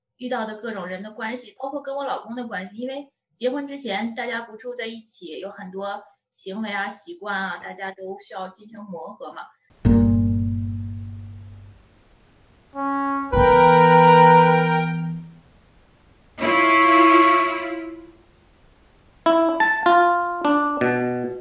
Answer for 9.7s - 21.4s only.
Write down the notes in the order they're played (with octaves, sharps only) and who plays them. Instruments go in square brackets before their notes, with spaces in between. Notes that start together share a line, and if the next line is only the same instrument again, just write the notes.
[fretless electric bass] G1 A#2
[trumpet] C#4
[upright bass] E3 B3 [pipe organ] A#4 G5 [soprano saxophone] B4 [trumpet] A#5
[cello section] E4 F4 [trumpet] C#5
[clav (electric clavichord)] E4
A5
F4
D4
B2